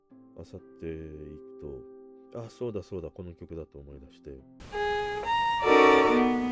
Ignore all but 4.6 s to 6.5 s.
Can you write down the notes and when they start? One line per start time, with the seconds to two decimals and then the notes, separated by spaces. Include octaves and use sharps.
4.73 G#4
5.25 A#5
5.62 C#4 D#4 F#4 A4 A#4 D5
6.11 B3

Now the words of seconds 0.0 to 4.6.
あさっていくと、あ、そうだそうだ、この曲だと思い出して、